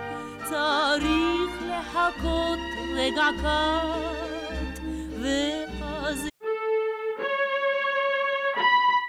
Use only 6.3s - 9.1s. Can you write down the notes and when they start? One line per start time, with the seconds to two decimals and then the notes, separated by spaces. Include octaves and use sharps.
6.45 A4
7.20 C#5
8.57 B5